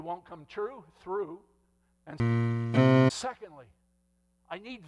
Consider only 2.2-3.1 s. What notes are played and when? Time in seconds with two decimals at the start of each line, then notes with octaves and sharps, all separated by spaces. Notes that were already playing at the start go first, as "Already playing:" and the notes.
Already playing: A#2
2.74 C3